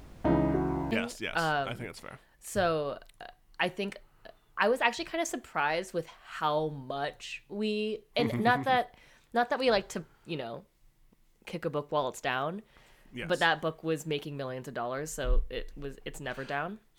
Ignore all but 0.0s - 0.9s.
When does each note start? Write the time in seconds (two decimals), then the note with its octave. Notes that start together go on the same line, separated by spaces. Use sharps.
0.24 C#2 C#3 E3 D#4
0.54 F#4